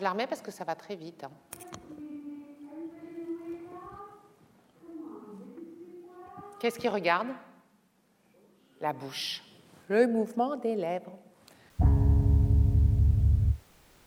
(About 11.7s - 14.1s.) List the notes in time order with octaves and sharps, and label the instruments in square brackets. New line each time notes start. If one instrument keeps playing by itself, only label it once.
[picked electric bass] D1 G1 C#2 C#3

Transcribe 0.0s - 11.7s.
Je la remets parce que ça va très vite. Hein. Qu'est-ce qu'ils regardent? La bouche, le mouvement des lèvres.